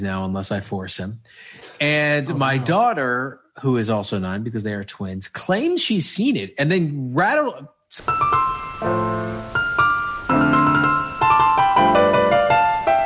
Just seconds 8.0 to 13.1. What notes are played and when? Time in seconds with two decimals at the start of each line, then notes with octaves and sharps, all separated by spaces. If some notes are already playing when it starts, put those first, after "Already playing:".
8.08 E6
8.21 D6
8.33 C6 E6
8.82 A2 F3 A3
9.55 F6
9.79 D6 F6
10.29 F2 D3 A3 E6
10.41 F6
10.53 C6 E6
10.67 E6
10.75 F6
10.84 C6 E6
11.21 A5 C6
11.30 D6
11.40 A5 C6
11.58 G5 B5
11.76 G2 F3 A3 G5 B5
11.95 B4 D5
12.13 B4 D5
12.31 D5 F5
12.50 F5 A5
12.87 E5 G5